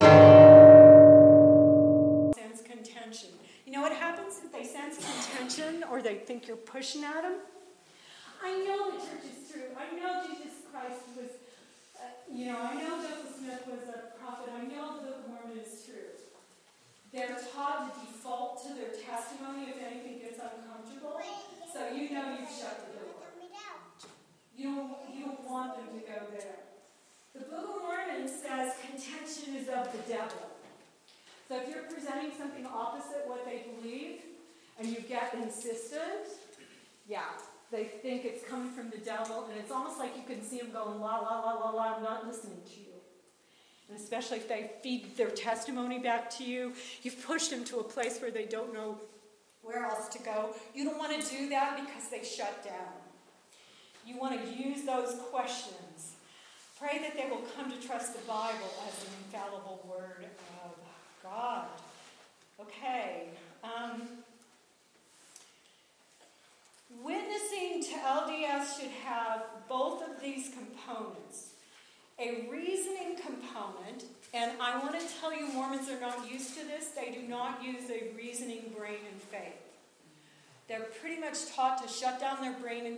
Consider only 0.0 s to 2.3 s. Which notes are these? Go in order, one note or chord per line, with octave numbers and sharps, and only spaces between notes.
G#2 B2 D3 D#3